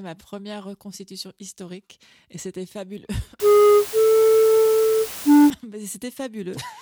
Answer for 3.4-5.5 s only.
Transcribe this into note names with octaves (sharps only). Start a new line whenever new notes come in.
G#4
A4
D4